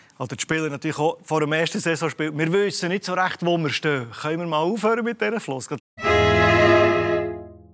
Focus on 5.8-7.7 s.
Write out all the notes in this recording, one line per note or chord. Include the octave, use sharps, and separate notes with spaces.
E2 G#2 F4 G#4 D#5 E5